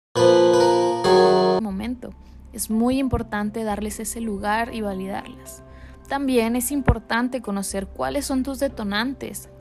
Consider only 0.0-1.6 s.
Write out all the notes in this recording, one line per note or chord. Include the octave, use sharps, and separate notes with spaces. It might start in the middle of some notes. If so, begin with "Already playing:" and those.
A#2 F3 B4
B4
A#4
F#2 D#3 F#3 G#4